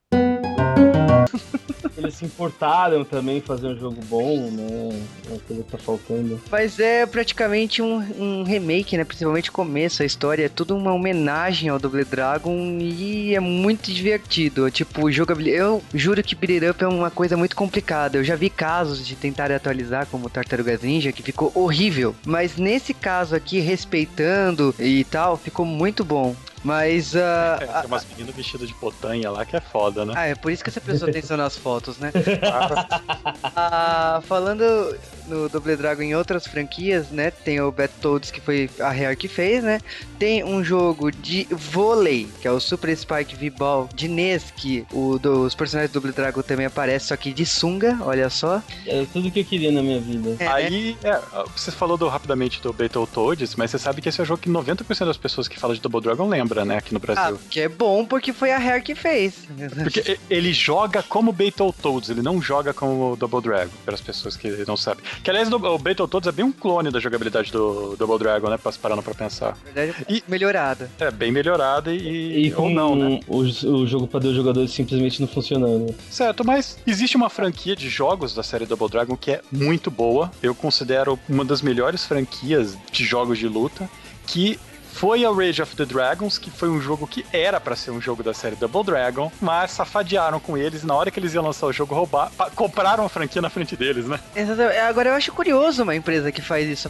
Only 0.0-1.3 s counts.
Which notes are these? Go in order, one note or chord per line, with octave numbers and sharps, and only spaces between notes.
B3
G#5
C3
C#4
D#3
B2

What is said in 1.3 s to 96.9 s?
Eles se importaram também em fazer um jogo bom, né? É uma coisa tá faltando. Mas é praticamente um, um remake, né? Principalmente o começo, a história é tudo uma homenagem ao Double Dragon e é muito divertido. Tipo, jogabilidade. Eu juro que Beat Up é uma coisa muito complicada. Eu já vi casos de tentar atualizar, como Tartarugas Ninja, que ficou horrível. Mas nesse caso aqui, respeitando e tal, ficou muito bom. Mas. ah, É, tem umas meninas vestidas de potanha lá que é foda, né? ah, é por isso que você prestou atenção nas fotos, né? Ah, falando no Double Dragon em outras franquias, né? Tem o Battletoads que foi a Rare que fez, né? Tem um jogo de vôlei, que é o Super Spike V-Ball de NES, que o dos personagens do Double Dragon também aparece, só que de sunga, olha só. É tudo que eu queria na minha vida. É, Aí, é, você falou do, rapidamente do Battletoads, mas você sabe que esse é o jogo que 90% das pessoas que falam de Double Dragon lembra, né, aqui no Ah, Brasil. que é bom porque foi a Rare que fez. Porque ele joga como Battletoads, ele não joga como Double Dragon, para as pessoas que não sabem. Que aliás, o Battletoads é bem um clone da jogabilidade do Double Dragon, né, pra- parando pra pensar. Verdade, E- melhorada. É bem melhorada e, E com ou não, né? o, o jogo para dois jogadores simplesmente não funcionando. Certo, mas existe uma franquia de jogos da série Double Dragon que é muito boa. Eu considero uma das melhores franquias de jogos de luta, que foi a Rage of the Dragons, que foi um jogo que era pra ser um jogo da série Double Dragon, mas safadearam com eles e na hora que eles iam lançar o jogo, roubar, compraram a franquia na frente deles, né? Exatamente. Agora eu acho curioso uma empresa que faz isso.